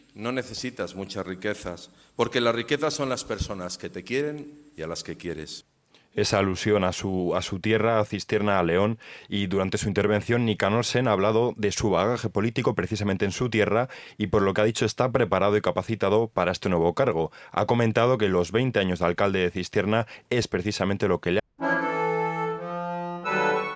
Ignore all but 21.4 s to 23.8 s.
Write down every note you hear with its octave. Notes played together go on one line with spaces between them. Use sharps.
E3 F3 C#4 D4 E4
E3 A4
F3
D#2 F#3 G3 A4 B4 E6
C#6